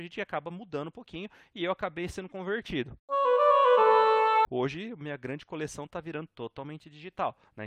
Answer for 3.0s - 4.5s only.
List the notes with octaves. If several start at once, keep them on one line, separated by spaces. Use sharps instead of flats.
C#5
B4
D5
C#5
B4
A4